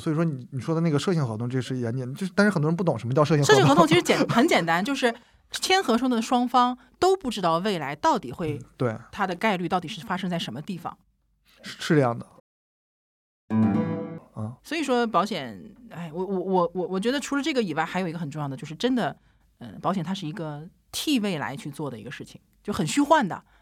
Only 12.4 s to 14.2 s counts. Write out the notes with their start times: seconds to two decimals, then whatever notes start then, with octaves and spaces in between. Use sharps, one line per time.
13.50 A2
13.62 G2
13.74 E3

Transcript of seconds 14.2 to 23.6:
啊、所以说保险，哎，我我我我我觉得除了这个以外，还有一个很重要的，就是真的，嗯、保险它是一个替未来去做的一个事情，就很虚幻的。